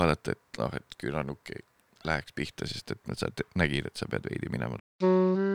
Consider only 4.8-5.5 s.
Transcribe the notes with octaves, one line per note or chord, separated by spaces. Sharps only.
F#3
G3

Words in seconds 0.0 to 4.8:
vaadata, et noh, et küünalnukk ei läheks pihta, sest et sa nägid, et sa pead veidi minema